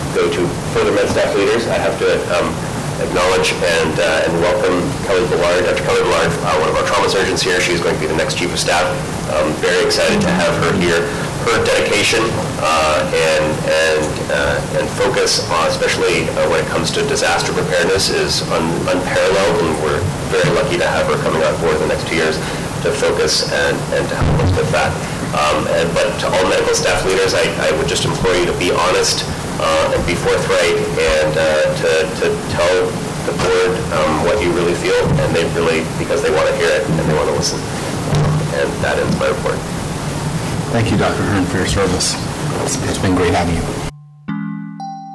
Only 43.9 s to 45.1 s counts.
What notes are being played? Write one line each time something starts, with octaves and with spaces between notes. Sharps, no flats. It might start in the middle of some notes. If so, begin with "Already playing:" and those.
Already playing: D3
E3 G#3 C#4
G5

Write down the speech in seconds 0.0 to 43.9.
go to further med staff leaders. I have to um, acknowledge and uh, and welcome Kelly Ballard, Dr. Kelly Ballard, uh, one of our trauma surgeons here. She's going to be the next chief of staff. Um, Very excited to have her here. Her dedication uh, and and uh, and focus, uh, especially uh, when it comes to disaster preparedness, is un- unparalleled, and we're very lucky to have her coming on board in the next two years to focus and and to help us with that. Um, and- But to all medical staff leaders, I I would just implore you to be honest uh, and be forthright and uh, to to tell the board um, what you really feel, and they really, because they want to hear it and they want to listen. And that ends my report. Thank you, Dr. Hearn, for your service. It's it's been great having you.